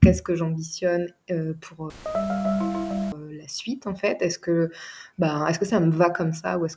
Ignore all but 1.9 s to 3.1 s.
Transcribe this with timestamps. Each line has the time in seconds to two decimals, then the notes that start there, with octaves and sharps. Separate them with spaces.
2.06 D#5
2.15 G3 E5
2.30 G3 F5
2.45 G3 E5
2.60 E4
2.75 E4
2.91 G3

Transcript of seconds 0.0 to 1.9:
qu'est-ce que j'ambitionne pour